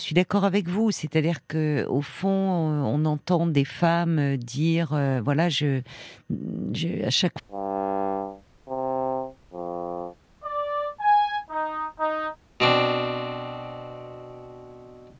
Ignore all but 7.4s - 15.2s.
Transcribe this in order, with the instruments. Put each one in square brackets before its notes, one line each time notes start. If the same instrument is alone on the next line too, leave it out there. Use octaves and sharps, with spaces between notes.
[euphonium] G2
C3
F2
[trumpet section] D5
G#5
D#4
D#4
[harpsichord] B2 C4 D4